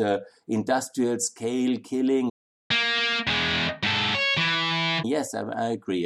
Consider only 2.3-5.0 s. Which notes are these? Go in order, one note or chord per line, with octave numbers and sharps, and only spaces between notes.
A#3
E2 G#3
G#2 A4
C#5
E3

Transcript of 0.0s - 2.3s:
uh, industrial scale killing.